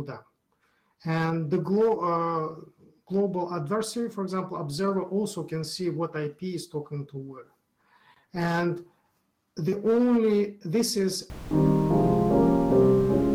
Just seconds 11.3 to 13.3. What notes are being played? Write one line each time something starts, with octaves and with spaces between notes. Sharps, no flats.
D#3 G3 C4
C3 F3 G#3 C4 F4
F3 A#3 C#4 G4
C3 G3 C4 G4 C5
G#3 C#4 F4